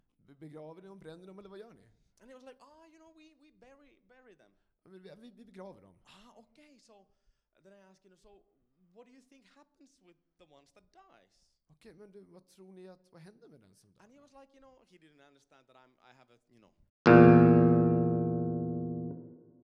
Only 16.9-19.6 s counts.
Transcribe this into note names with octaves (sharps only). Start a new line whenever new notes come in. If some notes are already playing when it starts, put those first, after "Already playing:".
E2 A#2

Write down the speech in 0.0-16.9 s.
Be- Begraver ni dem, bränner dem eller vad gör ni? And he was like, ah, you know, we, we bury, bury them. Vi, vi, vi begraver dem. Ah, okay. So then I asked, you know, so what do you think happens with the ones that dies? Okej, men du, vad tror ni att, vad händer med den som And he dör? was like, you know, he didn't understand that I'm, I have a, you know,